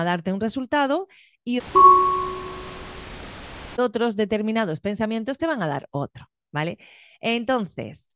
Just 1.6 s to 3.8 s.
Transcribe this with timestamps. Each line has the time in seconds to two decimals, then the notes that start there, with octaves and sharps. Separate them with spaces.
1.75 F#4 C6 C#6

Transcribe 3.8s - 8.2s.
otros determinados pensamientos te van a dar otro, ¿vale? Entonces,